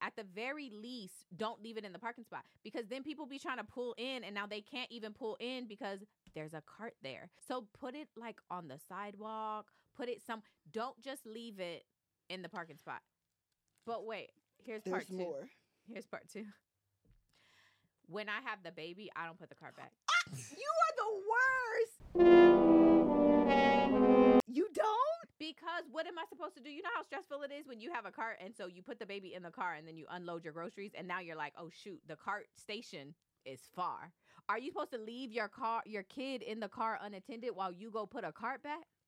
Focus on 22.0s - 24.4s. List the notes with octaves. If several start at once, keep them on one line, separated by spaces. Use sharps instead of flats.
G#2 E3 G3 B3 F4
E4
B2 G3 A#3 D4
C#4
B2 G#3 B3 C4